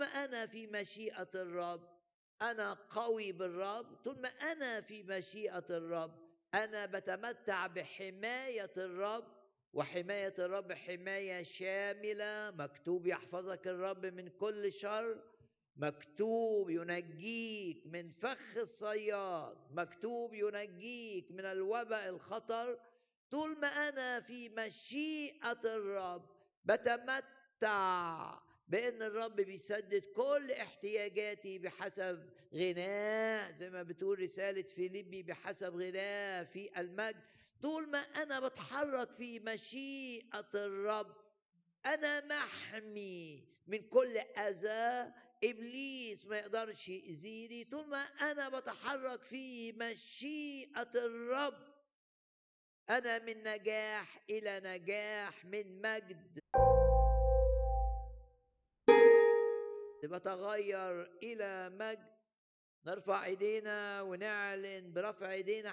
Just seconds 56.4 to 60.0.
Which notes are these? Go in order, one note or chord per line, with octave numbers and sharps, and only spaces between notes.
A1 B4 C5 G5
G#4 A#4